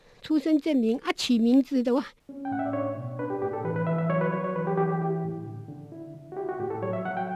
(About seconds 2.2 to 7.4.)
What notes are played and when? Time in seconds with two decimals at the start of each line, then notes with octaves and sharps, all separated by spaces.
2.29 C#4
2.45 G5
2.51 A2 F#5
2.59 E5
2.66 D5
2.73 D4 C#5
2.97 B2
3.19 D4 B4
3.30 G4
3.42 A2 G4
3.53 A4
3.64 E3 B4
3.76 B4
3.87 E3 E5
3.98 E5
4.10 F#3 C#5
4.21 B4
4.32 F#3 C#5
4.44 C#5
4.56 E3 B4
4.67 G4
4.77 E3 G4
4.89 G4
5.01 E4 G4
5.24 A2
5.46 D3
5.68 D3
5.92 E4
6.15 D3
6.32 F#4
6.37 E4 G4
6.49 F#4
6.59 A2 G4
6.70 A4
6.82 F#3 C#5
6.93 E5
7.05 F#3 F#5
7.17 G5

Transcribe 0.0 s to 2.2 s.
出生证明啊，取名字的话，